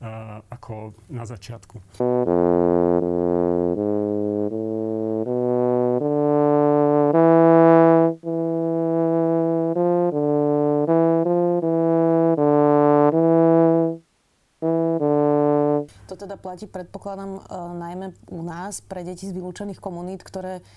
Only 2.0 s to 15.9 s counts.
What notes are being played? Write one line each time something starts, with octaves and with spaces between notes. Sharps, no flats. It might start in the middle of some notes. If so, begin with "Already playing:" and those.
Already playing: B2
F2
F2
G#2
A2
B2
D3
E3
E3
F3
D3
E3
F3
E3
D3
E3
E3
D3